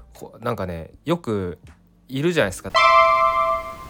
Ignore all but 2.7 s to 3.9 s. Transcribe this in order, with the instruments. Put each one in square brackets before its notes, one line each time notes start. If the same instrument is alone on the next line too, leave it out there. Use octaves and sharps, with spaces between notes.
[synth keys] E5 C6 D6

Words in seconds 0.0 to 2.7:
こなんかねよくいるじゃないですか。